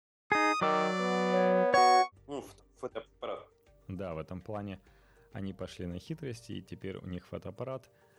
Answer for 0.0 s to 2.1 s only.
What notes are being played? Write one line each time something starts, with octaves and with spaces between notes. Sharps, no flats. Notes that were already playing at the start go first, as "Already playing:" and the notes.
D#4 G#4 D#6
D#3 F#3 D5 D6 E6
B3
C#5
F#4 C#5 F#5 C#6